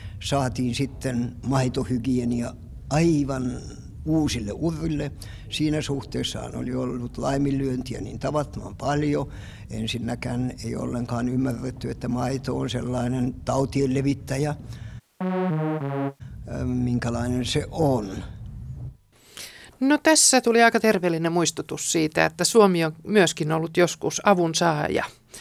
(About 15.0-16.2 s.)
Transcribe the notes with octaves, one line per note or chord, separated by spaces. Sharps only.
F#3
D#3
C#3